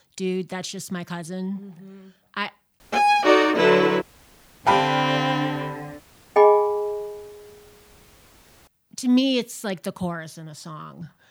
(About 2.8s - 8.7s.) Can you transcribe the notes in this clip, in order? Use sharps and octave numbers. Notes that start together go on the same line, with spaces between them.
G#5
D#4 F#4 A4 D5
D3 F#3 E4 A4 B4
D3 C4 G4 B4 F5 G5 A5
G#4 D#5 G5 G#5 B5 D6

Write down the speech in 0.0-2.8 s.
dude, that's just my cousin. Mm-hmm. I